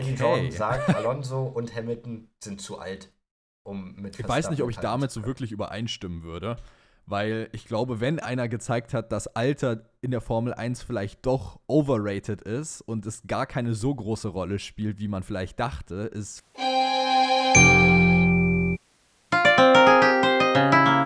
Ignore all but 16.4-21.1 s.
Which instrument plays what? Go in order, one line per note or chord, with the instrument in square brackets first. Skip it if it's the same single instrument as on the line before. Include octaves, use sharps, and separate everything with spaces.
[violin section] C4 G5 G#5
[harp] F1 G4 F5 [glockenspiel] D7
[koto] F4
D5
C4
A#4
G#4
G4
C5
D#5
C#3
E4
A#3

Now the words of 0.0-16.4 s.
Eddie Jordan sagt, Alonso und Hamilton sind zu alt, um mit Verstappen Ich weiß nicht, ob ich damit so wirklich übereinstimmen würde. Weil ich glaube, wenn einer gezeigt hat, dass Alter in der Formel 1 vielleicht doch overrated ist und es gar keine so große Rolle spielt, wie man vielleicht dachte, ist